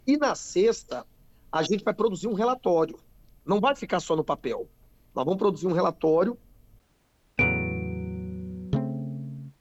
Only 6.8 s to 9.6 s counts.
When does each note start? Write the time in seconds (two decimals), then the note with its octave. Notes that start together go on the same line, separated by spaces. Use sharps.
7.39 E2 A2 C#3 F#3 B3 D7
8.73 C#3 A3 C4